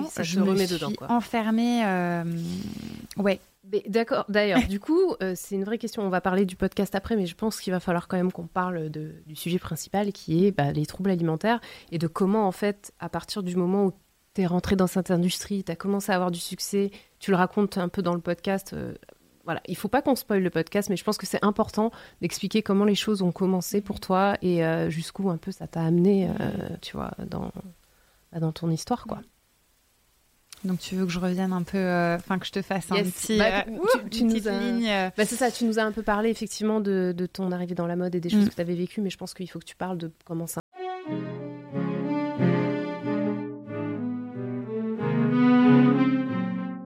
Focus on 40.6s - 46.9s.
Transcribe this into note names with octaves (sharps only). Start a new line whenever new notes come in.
F#4
C3 F3 G#3 D#4
D4
C#3 F3 G#3 C#4
D4
C3 F3 G#3 D4
B2 G#3 D4
A2 E3 G#3 D4
B3
B2 G3
A3
C3 D#3 G#3 A#3
B3
C#3 F3 G#3
C4
A#2 F#3 C4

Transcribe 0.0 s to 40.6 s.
Oui, ça je me remet suis dedans, quoi. enfermée. euh, ouais. D'accord. D'ailleurs, du coup, euh, c'est une vraie question. On va parler du podcast après, mais je pense qu'il va falloir quand même qu'on parle de, du sujet principal, qui est bah, les troubles alimentaires et de comment, en fait, à partir du moment où rentré dans cette industrie, tu as commencé à avoir du succès, tu le racontes un peu dans le podcast. euh, voilà, il faut pas qu'on spoil le podcast, mais je pense que c'est important d'expliquer comment les choses ont commencé pour toi et euh, jusqu'où un peu ça t'a amené, euh, tu vois, dans, bah, dans ton histoire, quoi. Donc tu veux que je revienne un peu, euh, enfin que je te fasse un petit, Bah, euh, tu- tu une nous petite as- ligne. euh, Bah c'est ça, tu nous as un peu parlé effectivement de, de ton arrivée dans la mode et des choses Mm. que tu avais vécues, mais je pense qu'il faut que tu parles de comment ça